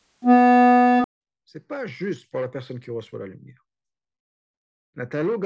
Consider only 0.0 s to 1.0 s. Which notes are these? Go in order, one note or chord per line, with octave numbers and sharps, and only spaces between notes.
B3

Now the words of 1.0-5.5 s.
C'est pas juste pour la personne qui reçoit la lumière.